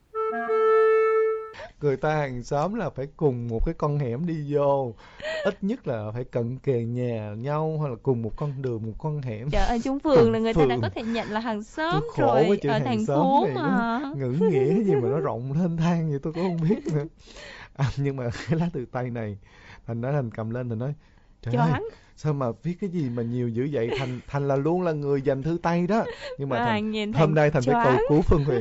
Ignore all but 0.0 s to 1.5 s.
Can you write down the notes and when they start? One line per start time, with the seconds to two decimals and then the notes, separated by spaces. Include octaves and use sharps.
0.14 A4
0.31 A#3
0.47 A4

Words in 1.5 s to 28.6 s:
người ta hàng xóm là phải cùng một cái con hẻm đi vô. Ít nhất là phải cận kề nhà nhau hoặc là cùng một con đường một con hẻm. Trời ơi chung phường là người phường. ta đã có thể nhận là hàng xóm rồi ở thành phố mà. ngữ nghĩa gì mà nó rộng lên thang vậy tôi cũng không biết nữa. À, nhưng mà cái lá từ tay này thành nói thành cầm lên thành nói Trời ơi, sao mà viết cái gì mà nhiều dữ vậy? Thành thành là luôn là người dành thư tay đó. Nhưng mà thành, nhìn hôm nay thành phải cầu cứu phương huyền.